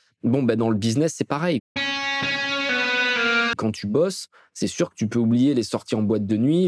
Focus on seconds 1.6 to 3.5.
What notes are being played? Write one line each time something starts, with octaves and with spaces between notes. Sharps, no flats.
C#4
C#4
B3
A#3